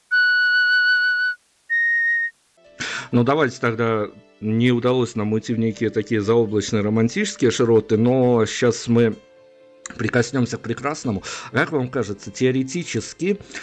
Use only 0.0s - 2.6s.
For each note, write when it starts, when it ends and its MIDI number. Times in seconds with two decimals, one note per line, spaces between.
0.12 1.31 90
1.70 2.26 94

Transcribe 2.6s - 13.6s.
Ну, давайте тогда не удалось нам уйти в некие такие заоблачные романтические широты, но сейчас мы прикоснемся к прекрасному. Как вам кажется, теоретически